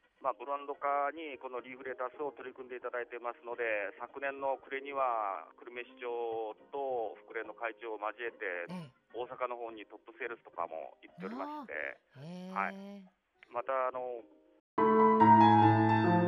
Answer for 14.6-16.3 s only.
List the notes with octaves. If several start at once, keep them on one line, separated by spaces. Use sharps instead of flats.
A3 B5
B5
A2 A#5
G#5
A2 A5
A5
F3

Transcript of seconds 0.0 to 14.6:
まあ、ブランド化にこのリーフレタスを取り組んでいただいてますので、昨年の暮れには久留米市長と福連の会長を交えて、大阪の方にトップセールスとかも行っておりまして、はい、またあの